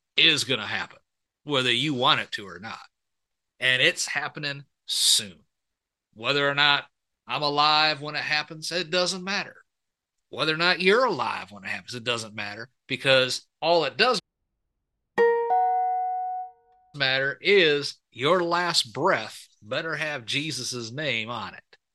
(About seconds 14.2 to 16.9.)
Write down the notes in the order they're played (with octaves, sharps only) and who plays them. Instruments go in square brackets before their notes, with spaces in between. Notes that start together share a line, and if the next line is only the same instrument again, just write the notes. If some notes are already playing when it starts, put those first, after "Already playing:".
[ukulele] A#4
[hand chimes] F#5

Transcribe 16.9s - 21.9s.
matter is your last breath better have Jesus's name on it.